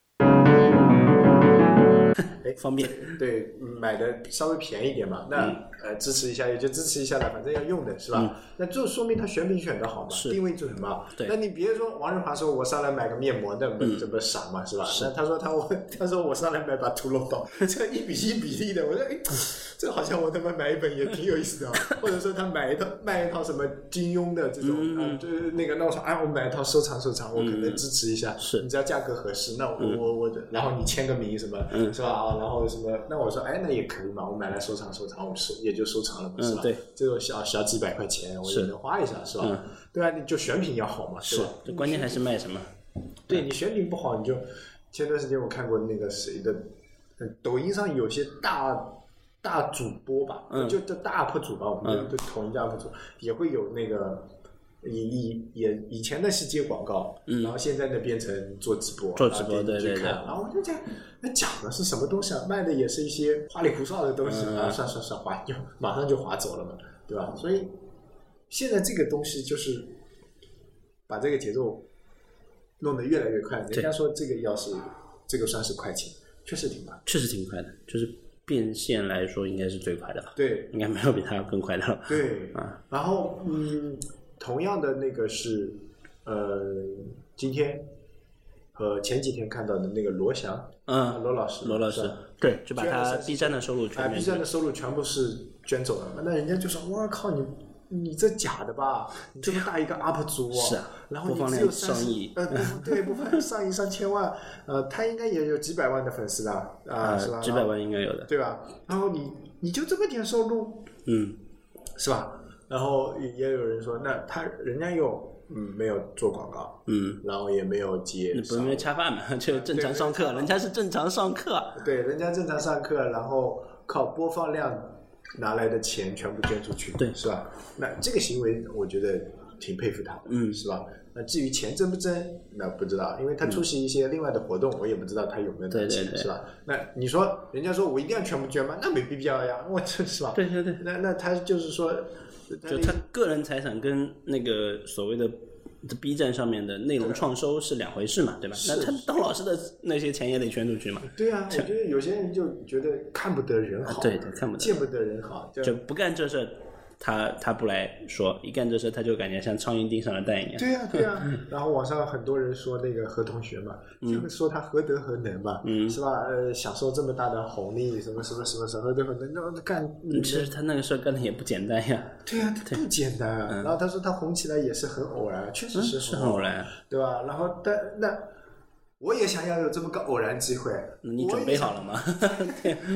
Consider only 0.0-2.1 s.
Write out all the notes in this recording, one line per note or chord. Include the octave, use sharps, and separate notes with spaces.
G#2 C#3 F#3 B3
D3
G#2 C#3 F#3 B3
B2
D3
A2 C#3 F#3 B3 E4
D3
E3
A2 D3 F#3 B3 E4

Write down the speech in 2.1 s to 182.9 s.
哎方便。对买的稍微便宜一点嘛。那、嗯呃支持一下也就支持一下来，反正要用的是吧？那就说明他选品选的好嘛，定位准嘛。对那你别说王日华说我上来买个面膜，那不这不傻嘛是吧？那他说他我他说我上来买把屠龙刀，这一比一比例的，我说哎，这好像我他妈买一本也挺有意思的啊， 或者说他买一套卖一套什么金庸的这种啊，就是那个那我说哎，我买一套收藏收藏，我可能支持一下，是你只要价格合适，那我我我然后你签个名什么，是吧？啊，然后什么，那我说哎，那也可以嘛，我买来收藏收藏，我收也就收藏了嘛，是吧？对，这种小小几百块钱我也是能花一下，是吧？对啊，你就选品要好嘛，是吧？，这关键还是卖什么？对你选品不好，你就前段时间我看过那个谁的，呃抖音上有些大 大主播吧，嗯就就大 UP 主吧，我们就就同一家 UP 主也会有那个。以以也以前呢是接广告，然后现在呢变成做直播，嗯做直播对对对看然后我就讲，那讲的是什么东西啊？卖的也是一些花里胡哨的东西嗯啊，算算算，划就马上就划走了嘛，对吧？所以现在这个东西就是把这个节奏弄得越来越快。人家说这个要是这个算是快钱，确实挺快。确实挺快的，就是变现来说应该是最快的吧，对应该没有比它更快的了。对啊，然后嗯，同样的那个是呃，今天 和前几天看到的那个罗翔，嗯，罗老师，罗老师，对，就把他 B 站的收入哎全面，B 站的收入全部是捐走了，那人家就说：“我靠，你 你这假的吧？你这么大一个 UP 主、哦，是啊然后你只有三十呃，不对，播放量上亿上千万，呃，他应该也有几百万的粉丝的啊、是吧？几百万应该有的。对吧？然后你你就这么点收入，嗯，是吧？然后也也有人说，那他人家又嗯没有做广告，嗯，然后也没有接你不是因为恰饭嘛， 就正常上课，人家是正常上课。对，人家正常上课，然后靠播放量拿来的钱全部捐出去，对是吧？那这个行为，我觉得挺佩服他的，嗯是吧？那至于钱挣不挣，那不知道，因为他出席一些另外的活动，我也不知道他有没有拿钱，对对对是吧？那你说，人家说我一定要全部捐吗？那没必要呀，我这是吧？对对对，那那他就是说，就他个人财产跟那个所谓的 B 站上面的内容创收是两回事嘛，对吧？那他当老师的那些钱也得捐出去嘛，对啊，我觉得有些人就觉得看不得人好，对对看不得见不得人好，就就不干这事儿，他他不来说，一干这事他就感觉像苍蝇盯上了蛋一样。对呀、对呀、 然后网上很多人说那个何同学嘛，嗯就说他何德何能嘛，是吧？呃，享受这么大的红利，什么什么什么什么何德何能，那干，其实他那个事儿干的也不简单呀， 对呀、他不简单啊。然后他说他红起来也是很偶然，确实嗯，是是很偶然，很偶然。对吧？然后但那我也想要有这么个偶然机会，你准备好了吗？对，